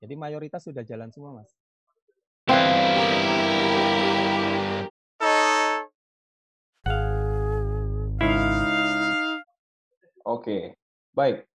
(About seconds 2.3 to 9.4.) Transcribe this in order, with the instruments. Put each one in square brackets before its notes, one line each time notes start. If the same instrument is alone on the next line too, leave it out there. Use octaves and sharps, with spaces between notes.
[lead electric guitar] G2 B3 [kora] E3 C4 [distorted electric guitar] E4 F5
[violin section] G4 A#4
[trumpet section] D#4 A4 C#5 D#5
[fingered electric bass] G#1 [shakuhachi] G#4 [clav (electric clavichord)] F5 F#5
[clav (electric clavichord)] C#2 E4 [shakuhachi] D#4 [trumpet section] F5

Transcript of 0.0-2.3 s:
Jadi mayoritas sudah jalan semua, mas.